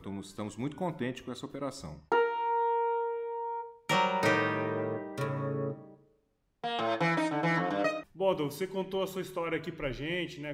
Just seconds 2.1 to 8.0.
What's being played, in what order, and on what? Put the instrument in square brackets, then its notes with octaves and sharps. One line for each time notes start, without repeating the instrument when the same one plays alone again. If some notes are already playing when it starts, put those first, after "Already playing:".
[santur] A#4
[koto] F#3 G3 A#4
[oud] A2 D#3 [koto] D#4 G4
[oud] A2 C#3
[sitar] A#3
A2
E3
D#4
D3
E3
F2
G2
D#5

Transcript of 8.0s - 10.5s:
Bodo, você contou a sua história aqui para gente, né?